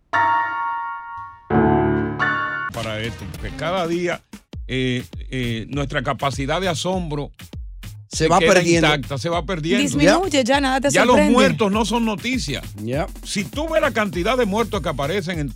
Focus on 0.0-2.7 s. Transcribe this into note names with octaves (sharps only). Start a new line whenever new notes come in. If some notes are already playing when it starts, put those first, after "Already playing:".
A#5 C#6 F6 A6 A#6
D2 A2 D3
C#6 F6 F#6 A6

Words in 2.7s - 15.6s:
para esto, porque cada día eh, eh, nuestra capacidad de asombro Se va queda perdiendo. intacta, se va perdiendo. Disminuye, ya nada te Ya los muertos no son noticias. Ya. Si tú ves la cantidad de muertos que aparecen